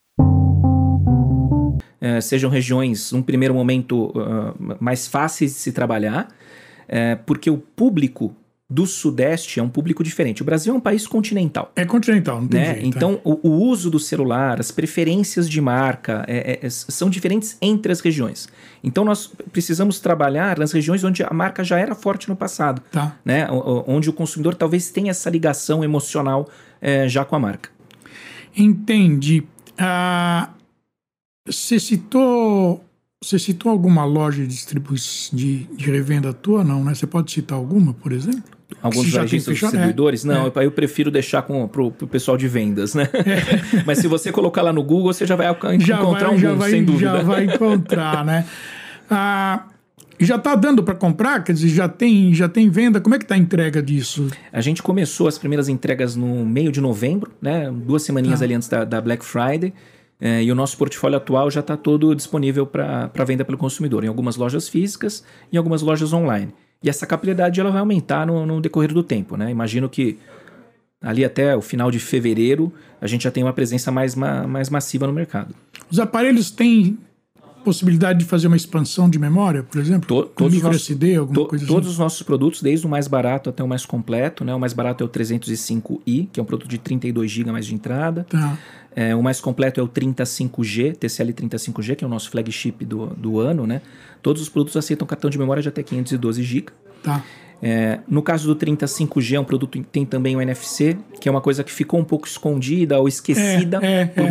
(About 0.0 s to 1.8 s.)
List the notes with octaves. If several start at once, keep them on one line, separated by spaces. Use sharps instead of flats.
F#2 D3 C4
C4
D2 C3 B3
C4
D4